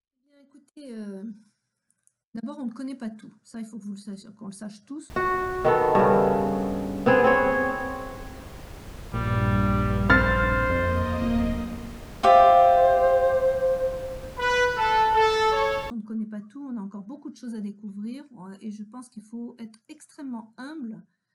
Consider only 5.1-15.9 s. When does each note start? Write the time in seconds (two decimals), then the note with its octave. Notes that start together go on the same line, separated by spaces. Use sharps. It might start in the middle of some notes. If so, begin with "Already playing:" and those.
5.16 F#4
5.65 D#3 B3 A4
5.95 G2 C#3
7.06 B3 C4 G#4
7.24 C4 C#5
9.14 A#1 G2 G3
10.10 C5 F6 A6
10.70 F2 A#3 D#5
11.21 D1
12.23 F4 G4 C5 E5
14.38 B4
14.77 A4
15.13 A4
15.52 C#5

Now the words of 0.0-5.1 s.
Écoutez, euh, d'abord, on ne connaît pas tout. Ça, il faut vous qu'on le sache tous.